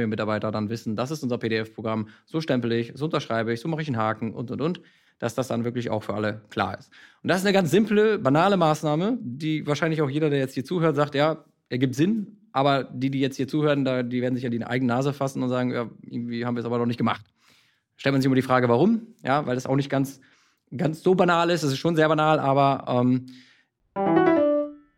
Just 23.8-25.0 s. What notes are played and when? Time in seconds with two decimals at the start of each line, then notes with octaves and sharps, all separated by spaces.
23.96 G3
24.06 E3
24.16 F#4
24.26 E4
24.36 D4